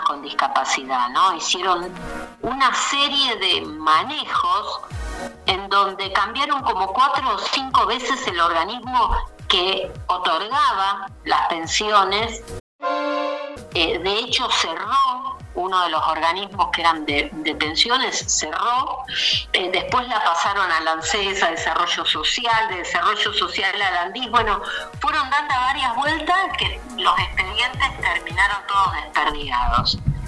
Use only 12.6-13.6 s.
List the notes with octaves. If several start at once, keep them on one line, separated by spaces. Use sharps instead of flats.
D4 C5 C#5 F5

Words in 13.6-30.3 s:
eh, de hecho cerró uno de los organismos que eran de, de pensiones, cerró, eh, después la pasaron a la ANSES, a Desarrollo Social, de Desarrollo Social a la ANDIS, bueno, fueron dando varias vueltas que los expedientes terminaron todos desperdigados.